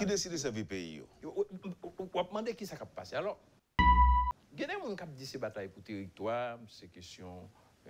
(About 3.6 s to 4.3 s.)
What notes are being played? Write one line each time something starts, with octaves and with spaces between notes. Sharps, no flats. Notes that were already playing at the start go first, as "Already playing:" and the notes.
B1 B5